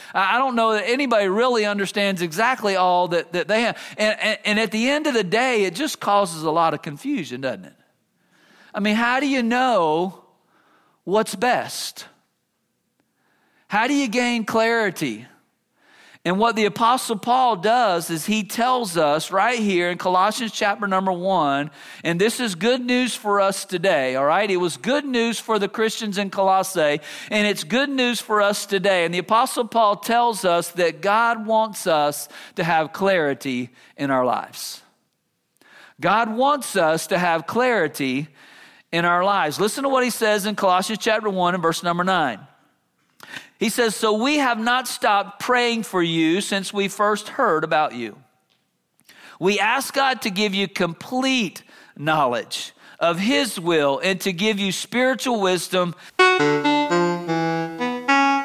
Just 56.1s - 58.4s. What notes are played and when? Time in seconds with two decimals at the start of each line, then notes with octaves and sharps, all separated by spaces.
56.19 F#4
56.39 D3
56.64 D4
56.90 F3
57.28 E3
57.80 B3
58.08 C#4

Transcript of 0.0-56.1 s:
I don't know that anybody really understands exactly all that, that they have. And, and, and at the end of the day, it just causes a lot of confusion, doesn't it? I mean, how do you know what's best? How do you gain clarity? And what the Apostle Paul does is he tells us right here in Colossians chapter number one, and this is good news for us today, all right? It was good news for the Christians in Colossae, and it's good news for us today. And the Apostle Paul tells us that God wants us to have clarity in our lives. God wants us to have clarity in our lives. Listen to what he says in Colossians chapter 1 and verse number 9. He says, So we have not stopped praying for you since we first heard about you. We ask God to give you complete knowledge of His will and to give you spiritual wisdom